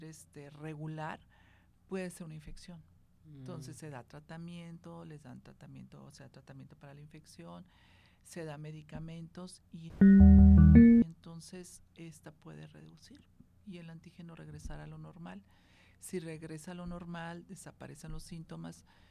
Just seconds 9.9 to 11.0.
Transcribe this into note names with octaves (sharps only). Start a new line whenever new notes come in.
G3
D#2
D#2
D#3
A#3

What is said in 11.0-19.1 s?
entonces esta puede reducir y el antígeno regresar a lo normal. Si regresa a lo normal, desaparecen los síntomas,